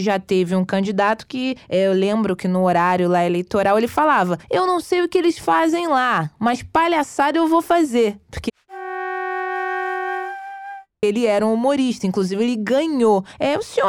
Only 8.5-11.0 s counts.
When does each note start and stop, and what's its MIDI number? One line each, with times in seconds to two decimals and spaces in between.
8.70 10.31 66
8.70 10.79 79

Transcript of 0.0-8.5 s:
já teve um candidato que é, eu lembro que no horário lá eleitoral ele falava: Eu não sei o que eles fazem lá, mas palhaçada eu vou fazer. Porque